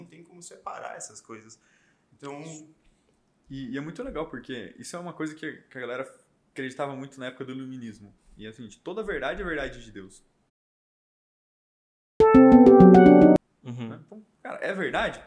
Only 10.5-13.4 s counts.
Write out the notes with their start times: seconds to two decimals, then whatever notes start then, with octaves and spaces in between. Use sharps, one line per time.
12.20 A4
12.35 C4
12.52 B3
12.66 G4
12.80 F#3
12.94 F#5
13.06 D4
13.22 D#4